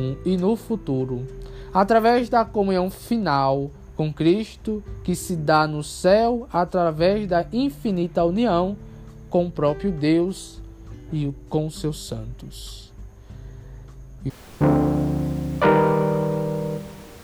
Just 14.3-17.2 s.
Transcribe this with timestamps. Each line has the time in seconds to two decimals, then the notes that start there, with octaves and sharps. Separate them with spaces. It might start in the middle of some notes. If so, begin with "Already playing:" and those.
14.61 D2 D3 F3 C4
15.62 D#3 G3 A#4 B4 D5